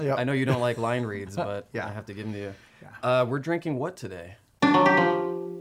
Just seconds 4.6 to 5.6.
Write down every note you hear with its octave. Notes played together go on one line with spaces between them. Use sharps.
D4
F#3
G4
F3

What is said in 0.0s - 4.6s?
Yep. I know you don't like line reads, but Yeah. I have to give them to you. Yeah. Uh, we're drinking what today?